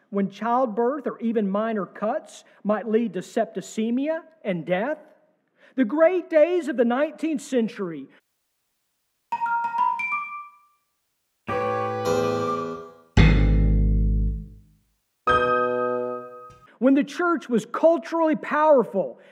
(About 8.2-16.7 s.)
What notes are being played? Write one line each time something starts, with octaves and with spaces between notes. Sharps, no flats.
A#5
F6
A#5
B5
D7
D6
A2 G4 B4 C#5
E2 C5 D6
G#1 B2 D3
B2 D#6 G6